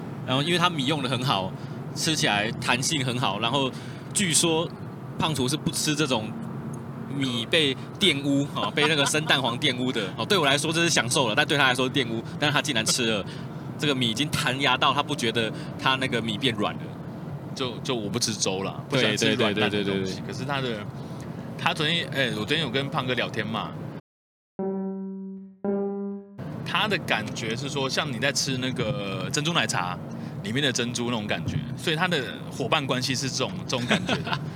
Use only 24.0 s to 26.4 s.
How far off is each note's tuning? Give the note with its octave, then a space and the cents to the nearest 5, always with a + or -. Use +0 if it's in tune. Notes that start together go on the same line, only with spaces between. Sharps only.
G3 -35
G3 +25